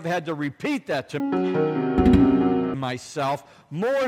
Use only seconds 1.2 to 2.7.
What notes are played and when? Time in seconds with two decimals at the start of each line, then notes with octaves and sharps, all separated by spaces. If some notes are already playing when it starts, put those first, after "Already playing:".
Already playing: C#4
1.32 F#3
1.54 D#3
1.75 C3
1.98 F#3 C#4
2.06 C4
2.13 C#4
2.20 C3
2.41 F#3